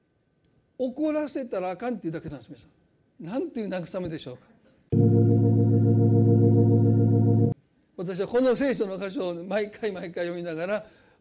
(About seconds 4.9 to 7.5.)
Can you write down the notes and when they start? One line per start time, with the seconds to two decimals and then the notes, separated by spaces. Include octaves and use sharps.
4.92 A2 C#3 F3 A#3